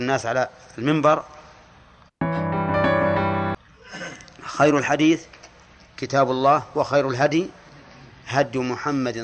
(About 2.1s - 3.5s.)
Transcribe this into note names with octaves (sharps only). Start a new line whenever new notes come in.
E3 C#5
G2
G3
G2
D5
E3 C#5
G2
G3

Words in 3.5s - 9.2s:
خير الحديث كتاب الله وخير الهدي هدي محمد